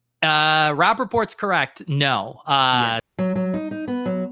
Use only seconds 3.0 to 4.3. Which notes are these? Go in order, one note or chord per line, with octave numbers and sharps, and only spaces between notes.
F#3
F#3
D#4
D#4
B3
F#3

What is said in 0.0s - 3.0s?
uh, Rapoport's correct, no. Uh, yeah.